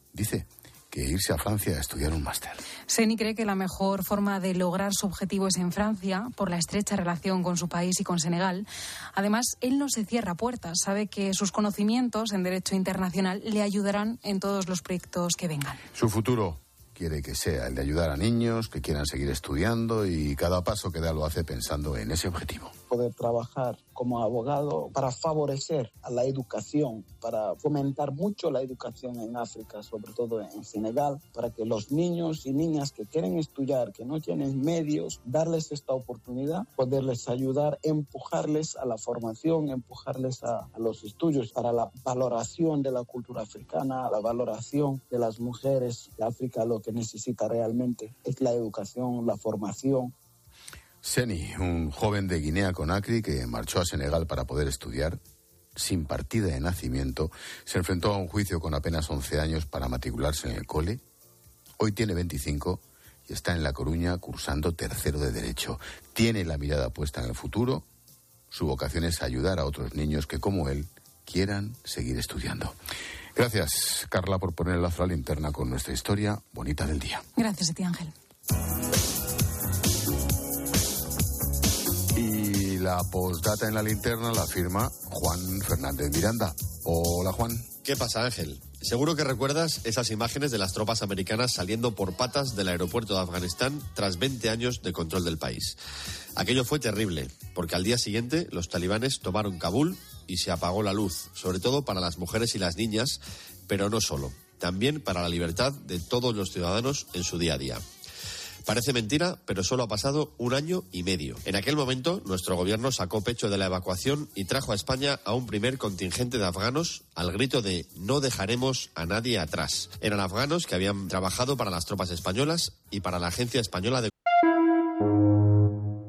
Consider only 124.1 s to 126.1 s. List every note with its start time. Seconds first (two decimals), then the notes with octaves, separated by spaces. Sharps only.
124.26 F5
124.43 E4
125.00 G#2